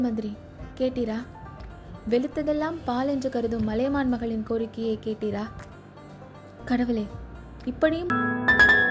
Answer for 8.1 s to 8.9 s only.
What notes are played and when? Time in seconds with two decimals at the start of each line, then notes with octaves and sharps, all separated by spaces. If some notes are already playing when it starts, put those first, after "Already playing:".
Already playing: A2 B3 E6 G#6
8.48 A6
8.59 G#6
8.69 A6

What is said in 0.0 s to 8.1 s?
மந்திரி கேட்டீரா? வெளுத்ததெல்லாம் பால் என்று கருதும் மலையமான் மகளின் கோரிக்கையை கேட்டீரா? கடவுளே இப்படியும்